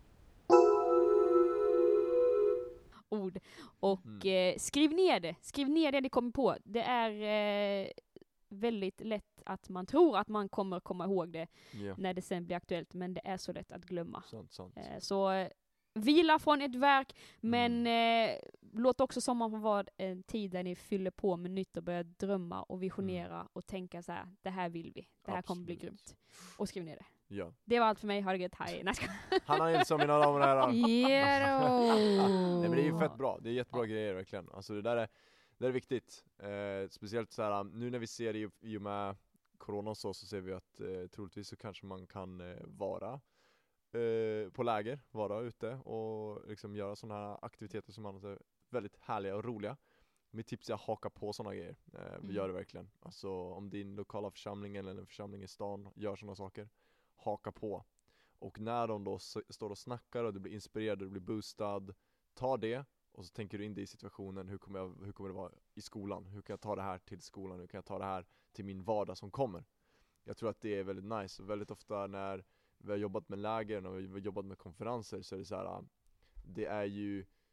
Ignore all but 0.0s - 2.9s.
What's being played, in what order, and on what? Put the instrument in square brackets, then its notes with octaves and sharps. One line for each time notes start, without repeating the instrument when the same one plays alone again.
[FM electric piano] F4 F#4 G#4 B4 E6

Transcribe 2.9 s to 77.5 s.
ord. Och Mm. eh, skriv ner det, skriv ner det ni kommer på. Det är eh, väldigt lätt att man tror att man kommer komma ihåg det Ja, när det sen blir aktuellt, men det är så lätt att glömma. sant, sant. Eh, så eh, vila från ett verk, men Mm. eh, låt också sommaren vara en tid där ni fyller på med nytt och börjar drömma och visionera och tänka så här, det här vill vi, det här kommer bli Absolut. grymt. Och skriv ner det. Ja. Det var allt för mig, ha det gött, hej. Hanna Nilsson mina damer och herrar. Nej men det är ju fett bra, det är jättebra grejer verkligen. Alltså det där är, det är viktigt. Eh, speciellt så här nu när vi ser i, i och med Corona och så, så ser vi att eh, troligtvis så kanske man kan eh, vara eh, på läger, vara ute och liksom göra sådana här aktiviteter som annars är väldigt härliga och roliga. Mitt tips är att haka på sådana grejer, eh, Mm. gör det verkligen. Alltså om din lokala församling eller en församling i stan gör sådana saker, haka på. Och när de då står och snackar och du blir inspirerad och du blir boostad, ta det och så tänker du in dig i situationen, hur kommer, jag, hur kommer det vara i skolan? Hur kan jag ta det här till skolan? Hur kan jag ta det här till min vardag som kommer? Jag tror att det är väldigt nice, och väldigt ofta när vi har jobbat med läger och vi har jobbat med konferenser så är det så här. det är ju,